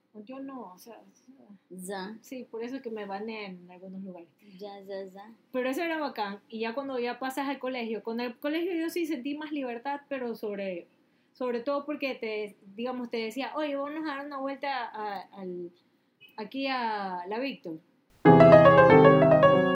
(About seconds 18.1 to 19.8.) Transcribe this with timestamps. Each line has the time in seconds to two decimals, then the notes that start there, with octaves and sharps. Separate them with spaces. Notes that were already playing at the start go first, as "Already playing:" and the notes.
18.25 E2 C3 E3 G#4
18.40 E5
18.52 D#5
18.65 C#5
18.78 C5
18.89 C2 C3 D#3 A4
19.05 C#5
19.22 E5
19.31 D#5
19.43 C#5
19.53 F#3 C4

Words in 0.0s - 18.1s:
Yo no, o sea, Ya. sí, por eso es que me banean en algunos lugares. Ya, ya, ya. Pero eso era bacán. Y ya cuando ya pasas al colegio, con el colegio yo sí sentí más libertad, pero sobre, sobre todo porque te, digamos, te decía, oye, vamos a dar una vuelta a- al, aquí a la Víctor.